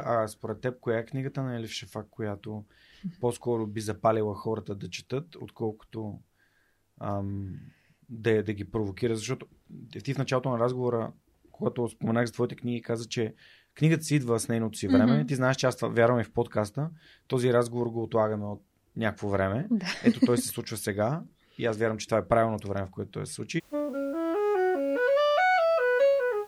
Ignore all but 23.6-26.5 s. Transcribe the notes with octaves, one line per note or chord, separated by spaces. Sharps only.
D4
B3
C#4
E4
G#4
F#4
C#4
B4
C#5
D5
F#5
E5
B4
C#5
B4
G#4